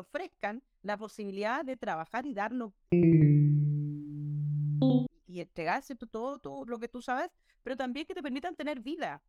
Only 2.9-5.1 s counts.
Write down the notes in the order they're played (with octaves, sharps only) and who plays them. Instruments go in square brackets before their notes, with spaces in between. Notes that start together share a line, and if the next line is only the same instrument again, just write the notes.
[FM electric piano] F3
E3
D#3
D3
C4
B3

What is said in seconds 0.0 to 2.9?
ofrezcan la posibilidad de trabajar y darlo